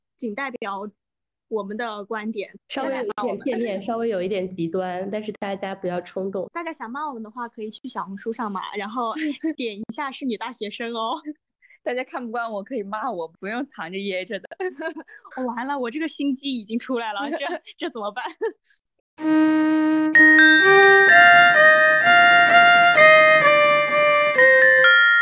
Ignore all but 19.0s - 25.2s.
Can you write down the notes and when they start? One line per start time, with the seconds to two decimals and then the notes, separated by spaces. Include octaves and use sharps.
19.21 D#4
20.15 D#4 A#6
20.39 G6
20.62 G4
21.09 F5 A6
21.56 D#5 A#6
22.03 F5
22.50 F5
22.97 D#5 C7
23.43 D5
23.91 D5
24.37 C5 A#6
24.62 A6
24.84 F6